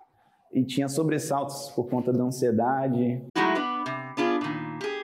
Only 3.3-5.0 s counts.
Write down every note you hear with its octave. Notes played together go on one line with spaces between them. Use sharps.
F#3 G#3 A3 D#4 E4 F#4
B3 D4 B4
C3
B3 D4 F4 G#4
A#2 D#3
G4 G#4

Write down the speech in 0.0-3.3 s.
e tinha sobressaltos por conta da ansiedade,